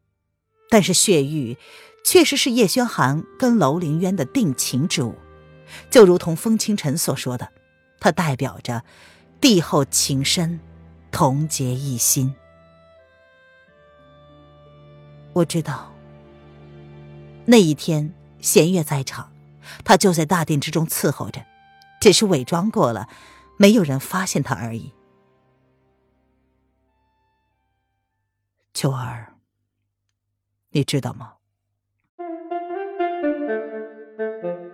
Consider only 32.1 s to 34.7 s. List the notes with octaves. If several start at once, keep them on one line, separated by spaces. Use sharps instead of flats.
F4
E4
F4
F4
G4
F4
D4
A3
A3
A3
F3